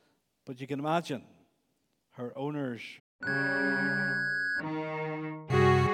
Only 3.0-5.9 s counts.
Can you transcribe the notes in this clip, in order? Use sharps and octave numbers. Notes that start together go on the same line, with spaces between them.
C#3 G3 F#6 G#6
D#3
F#2 C3 G3 F#4 G#4